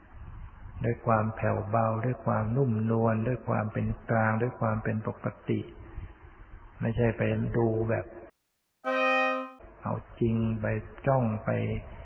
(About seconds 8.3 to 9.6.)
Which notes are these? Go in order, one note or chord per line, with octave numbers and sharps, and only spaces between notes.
C4 D#5 G5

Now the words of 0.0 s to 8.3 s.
ด้วยความแผ่วเบา ด้วยความนุ่มนวลด้วยความเป็นกลาง ด้วยความเป็นปกติไม่ใช่ไปดูแบบ